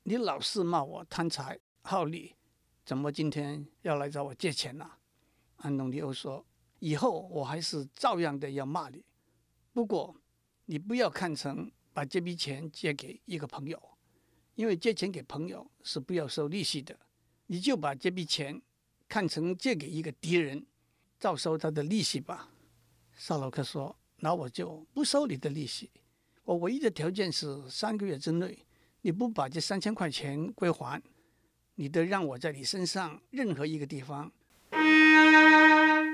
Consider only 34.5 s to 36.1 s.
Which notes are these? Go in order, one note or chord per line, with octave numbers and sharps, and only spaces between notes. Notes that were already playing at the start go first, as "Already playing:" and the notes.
D#4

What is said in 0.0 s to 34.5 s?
你老是骂我贪财好利，怎么今天要来找我借钱呢？”安东尼欧说：“以后我还是照样的要骂你，不过你不要看成把这笔钱借给一个朋友，因为借钱给朋友是不要收利息的，你就把这笔钱。”看成借给一个敌人，照收他的利息吧。萨洛克说：“那我就不收你的利息。我唯一的条件是三个月之内，你不把这三千块钱归还，你得让我在你身上任何一个地方